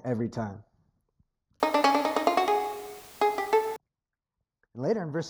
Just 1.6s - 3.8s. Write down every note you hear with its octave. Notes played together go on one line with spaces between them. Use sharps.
D#4
D4
C#4
D4
D#4
D#4
F4
F#4
G#4
G#4
G4
A4